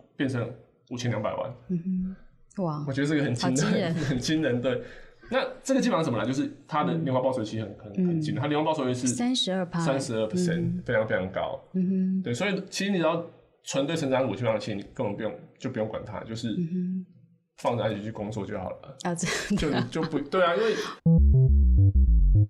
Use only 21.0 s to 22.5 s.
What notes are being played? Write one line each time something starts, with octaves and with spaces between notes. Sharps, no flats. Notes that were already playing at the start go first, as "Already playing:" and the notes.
E3
C#2
C3
C#2
B1
G2
C2
A1
F#1
G#2